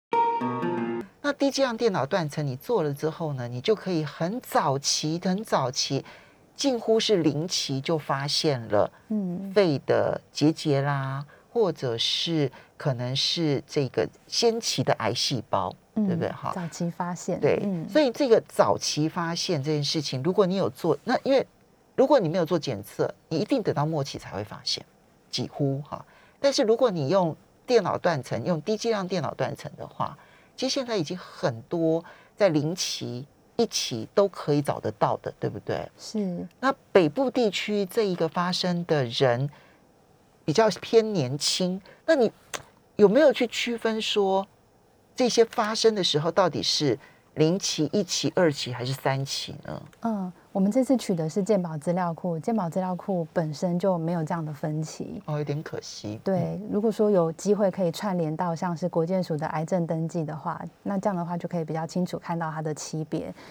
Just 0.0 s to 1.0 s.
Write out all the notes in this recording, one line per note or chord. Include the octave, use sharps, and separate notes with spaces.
A#4
B2
F3
A#2